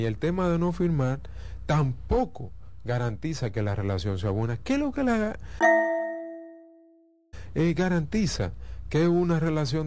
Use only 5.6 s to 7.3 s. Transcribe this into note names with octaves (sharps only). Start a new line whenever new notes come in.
E4 E5 F5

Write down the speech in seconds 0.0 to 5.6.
el tema de no firmar tampoco garantiza que la relación sea buena. ¿Qué es lo que la